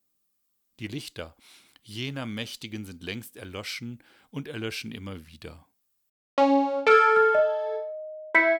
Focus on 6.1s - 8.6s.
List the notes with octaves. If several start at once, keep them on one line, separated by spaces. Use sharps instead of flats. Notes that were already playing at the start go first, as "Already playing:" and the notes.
C#4
A4 E6 F6 G#6 D7
F6
D#5
E4 G6 B6 C#7